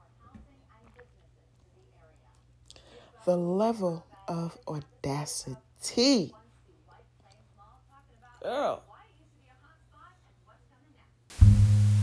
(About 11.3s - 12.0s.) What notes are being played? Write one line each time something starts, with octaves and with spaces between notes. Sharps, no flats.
G#2